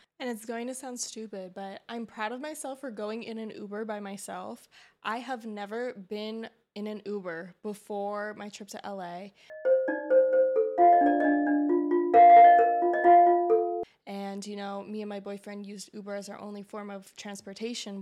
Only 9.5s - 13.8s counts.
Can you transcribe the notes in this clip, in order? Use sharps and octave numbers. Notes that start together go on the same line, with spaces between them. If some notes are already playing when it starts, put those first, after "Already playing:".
Already playing: D#5
C5
D#4 D5
C5
C5
A4
F4 F5
D#5
D4
D5
D4 D#5
D4
F4
F4
A#4 F5
F5
A#4
D#5
A#4
F4
D#5
F4 F5
F4
A4